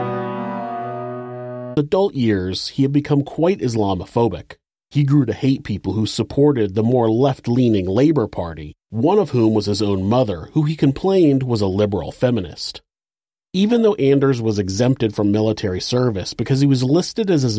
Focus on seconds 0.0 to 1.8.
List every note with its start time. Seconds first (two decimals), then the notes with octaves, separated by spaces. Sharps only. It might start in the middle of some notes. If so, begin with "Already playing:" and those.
Already playing: B2 G3 B3
0.35 A#3
0.79 B2
1.24 B2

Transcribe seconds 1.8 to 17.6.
adult years he had become quite Islamophobic. He grew to hate people who supported the more left-leaning Labour Party, one of whom was his own mother, who he complained was a liberal feminist. Even though Anders was exempted from military service because he was listed as his